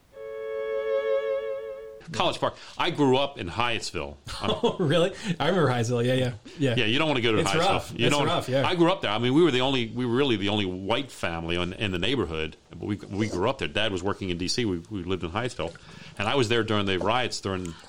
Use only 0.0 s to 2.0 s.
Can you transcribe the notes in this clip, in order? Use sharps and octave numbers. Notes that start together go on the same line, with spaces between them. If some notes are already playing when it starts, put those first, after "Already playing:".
A4 C#5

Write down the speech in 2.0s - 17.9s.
DC. College Park. I grew up in Hyattsville. Oh, really? I remember Hyattsville. Yeah, yeah, yeah. yeah, you don't want to go to It's Hyattsville. rough. You It's don't. rough, yeah. I grew up there. I mean, we were the only. We were really the only white family in, in the neighborhood. But we we grew up there. Dad was working in DC. We, we lived in Hyattsville, and I was there during the riots during